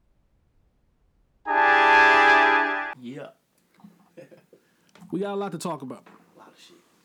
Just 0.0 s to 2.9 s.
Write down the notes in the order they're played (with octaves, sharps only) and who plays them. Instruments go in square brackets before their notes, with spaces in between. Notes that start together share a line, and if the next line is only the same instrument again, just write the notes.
[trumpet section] D4 E4 G4 G#4 G#5 A5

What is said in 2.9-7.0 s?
Yeah. we got a lot to talk about. A lot of shit.